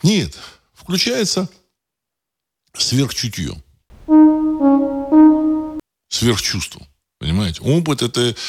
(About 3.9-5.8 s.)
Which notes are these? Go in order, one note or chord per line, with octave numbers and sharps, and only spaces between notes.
D#4
C#4
D#4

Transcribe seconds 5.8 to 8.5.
сверхчувство. Понимаете? Опыт это,